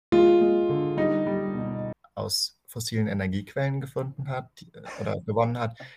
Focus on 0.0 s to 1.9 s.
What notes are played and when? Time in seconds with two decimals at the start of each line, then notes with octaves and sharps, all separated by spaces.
0.12 G#3 F4
0.41 G#3
0.69 D3
0.97 G3 D#4
1.26 G3
1.54 B2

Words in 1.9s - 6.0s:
aus fossilen Energiequellen gefunden hat äh, oder gewonnen hat,